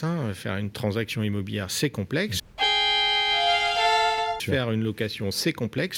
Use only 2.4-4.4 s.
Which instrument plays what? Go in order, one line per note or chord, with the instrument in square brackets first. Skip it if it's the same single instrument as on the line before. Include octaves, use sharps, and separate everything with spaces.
[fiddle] G#4 [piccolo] G5
[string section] F5
[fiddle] A4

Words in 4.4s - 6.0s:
Faire une location, c'est complexe.